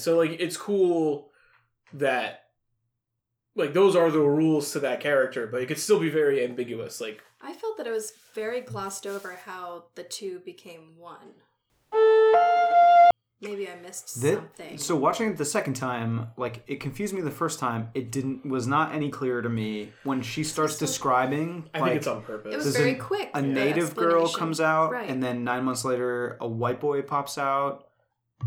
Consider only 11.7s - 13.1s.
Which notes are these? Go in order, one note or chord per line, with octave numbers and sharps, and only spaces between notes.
A4
F5
F5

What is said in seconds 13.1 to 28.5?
Maybe I missed Thi- something. So watching it the second time, like it confused me the first time. It didn't was not any clearer to me when she starts describing. I like, think it's on purpose. it was very a- quick. a the native girl comes out, Right. and then nine months later, a white boy pops out.